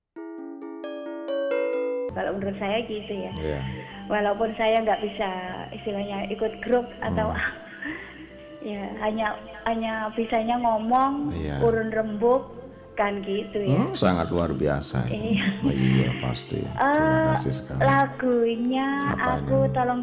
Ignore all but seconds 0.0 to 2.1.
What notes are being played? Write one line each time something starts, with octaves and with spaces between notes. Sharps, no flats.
E4 G#4
C#4
E4 G#4
C#4 D5
E4 G#4
C#4 C#5
E4 A4 B4
C#4 B4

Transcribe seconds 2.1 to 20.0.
Kalau menurut saya gitu ya. Iya. Walaupun saya nggak bisa istilahnya ikut grup atau Hmm. Ya hanya hanya bisanya ngomong, Iya. urun rembuk kan gitu ya. Hmm, sangat luar biasa. Iya. Oh, iya pasti. Terima Eh, kasih sekali. lagunya Apanya? aku tolong